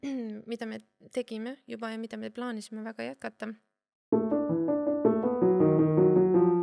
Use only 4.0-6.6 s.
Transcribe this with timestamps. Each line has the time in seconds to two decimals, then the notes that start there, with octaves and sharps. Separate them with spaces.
4.12 A3
4.31 D4
4.49 E3
4.68 D4
4.87 D4
5.05 A3
5.23 B3
5.42 F#3
5.60 D#3
5.78 D#3
5.97 F#3
6.16 F#3
6.34 F3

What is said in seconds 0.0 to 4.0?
mida me tegime juba ja mida me plaanisime väga jätkata